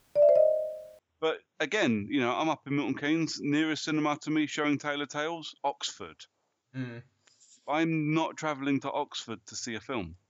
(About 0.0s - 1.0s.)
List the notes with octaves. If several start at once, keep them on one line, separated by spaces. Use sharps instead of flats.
D5
E5
C5
D#5